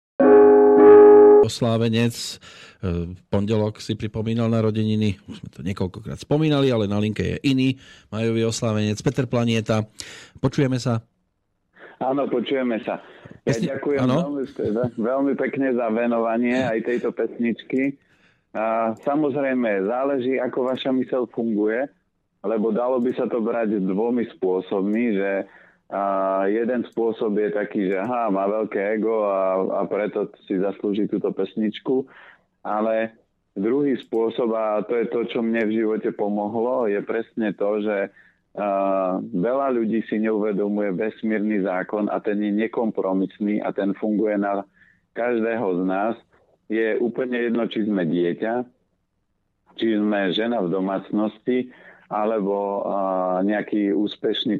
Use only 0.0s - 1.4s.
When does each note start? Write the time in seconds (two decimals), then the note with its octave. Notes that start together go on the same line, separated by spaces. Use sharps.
0.20 C4 D#4 G#4 C#5
0.77 C4 D#4 G#4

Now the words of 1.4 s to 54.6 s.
oslávenec. E, pondelok si pripomínal narodeniny, už sme to niekoľkokrát spomínali, ale na linke je iný májový oslávenec, Peter Planieta. Počujeme sa? Áno, počujeme sa. Ja Pesni- ďakujem áno? veľmi, veľmi pekne za venovanie aj tejto pesničky. A samozrejme, záleží, ako vaša mysel funguje, lebo dalo by sa to brať dvomi spôsobmi, že a jeden spôsob je taký, že aha, má veľké ego a, a preto si zaslúži túto pesničku, ale druhý spôsob, a to je to, čo mne v živote pomohlo, je presne to, že a, veľa ľudí si neuvedomuje vesmírny zákon a ten je nekompromisný a ten funguje na každého z nás. Je úplne jedno, či sme dieťa, či sme žena v domácnosti, alebo a, nejaký úspešný